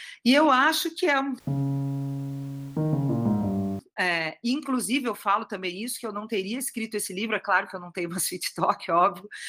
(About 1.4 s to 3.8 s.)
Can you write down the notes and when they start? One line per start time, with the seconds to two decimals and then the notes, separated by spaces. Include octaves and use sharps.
1.47 C#3
2.76 D#3
2.92 C#3
3.09 A#2
3.25 G#2
3.41 G2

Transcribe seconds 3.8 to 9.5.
é, inclusive eu falo também isso, que eu não teria escrito esse livro, é claro que eu não tenho sweet talk, óbvio,